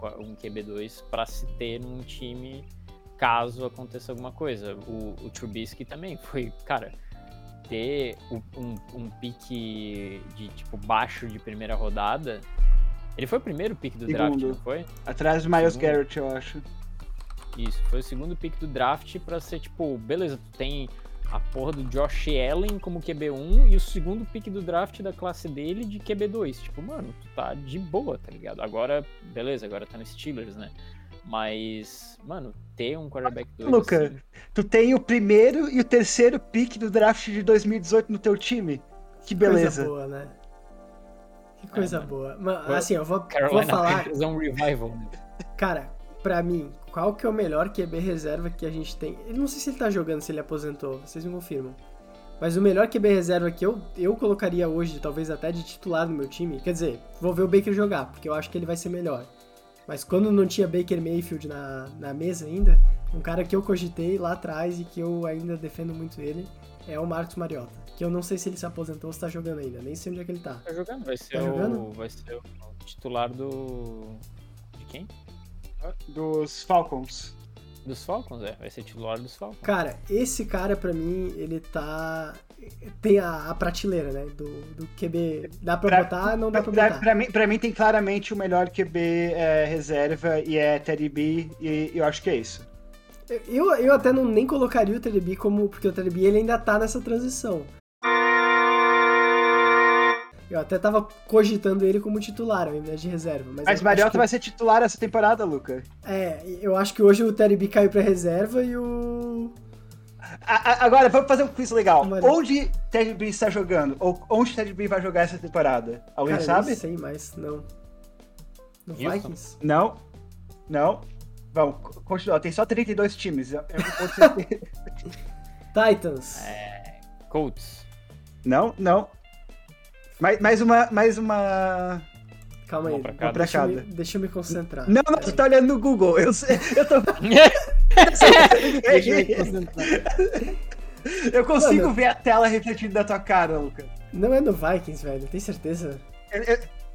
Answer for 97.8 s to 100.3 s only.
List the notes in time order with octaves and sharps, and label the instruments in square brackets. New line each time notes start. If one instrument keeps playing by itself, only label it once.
[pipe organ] B3 F4 A#4 D6 A#6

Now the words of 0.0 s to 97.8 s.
um QB2 para se ter num time caso aconteça alguma coisa. O, o Trubisky também foi, cara, ter um, um pique de tipo baixo de primeira rodada. Ele foi o primeiro pique do segundo. draft, não foi? Atrás de Miles segundo. Garrett, eu acho. Isso, foi o segundo pique do draft para ser tipo, beleza, tu tem a porra do Josh Allen como QB1 e o segundo pique do draft da classe dele de QB2. Tipo, mano, tu tá de boa, tá ligado? Agora, beleza, agora tá no Steelers, né? Mas, mano, ter um quarterback 2. Luca, assim... tu tem o primeiro e o terceiro pick do draft de 2018 no teu time? Que beleza. Coisa boa, né? Que coisa é, boa. Mas, assim, eu vou, vou falar. É um revival, né? Cara, pra mim, qual que é o melhor QB reserva que a gente tem? Eu não sei se ele tá jogando, se ele aposentou, vocês me confirmam. Mas o melhor QB reserva que eu, eu colocaria hoje, talvez até de titular no meu time, quer dizer, vou ver o Baker jogar, porque eu acho que ele vai ser melhor. Mas quando não tinha Baker Mayfield na, na mesa ainda, um cara que eu cogitei lá atrás e que eu ainda defendo muito ele é o Marcos Mariota. Que eu não sei se ele se aposentou ou se tá jogando ainda, nem sei onde é que ele tá. Tá jogando, vai ser, tá o, jogando? Vai ser o titular do. De quem? Dos Falcons. Dos Falcons, é. Vai ser titular dos Falcons. Cara, esse cara, pra mim, ele tá. Tem a, a prateleira, né? Do, do QB. Dá pra, pra botar, não dá pra, pra botar. Pra mim, pra mim, tem claramente o melhor QB é, reserva e é Teddy B, e eu acho que é isso. Eu, eu até não nem colocaria o Teddy B como. Porque o Teddy B ele ainda tá nessa transição.